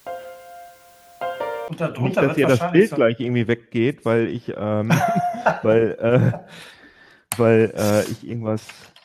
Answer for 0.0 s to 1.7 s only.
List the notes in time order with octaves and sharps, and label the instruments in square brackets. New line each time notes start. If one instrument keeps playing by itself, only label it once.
[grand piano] C5 F5
C5 F5
A#4 D5